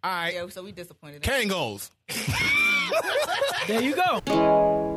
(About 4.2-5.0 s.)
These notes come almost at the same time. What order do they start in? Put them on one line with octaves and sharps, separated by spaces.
C#4 G#3 E3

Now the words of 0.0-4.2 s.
All right. Yeah, so we disappointed. Kangols. There you go.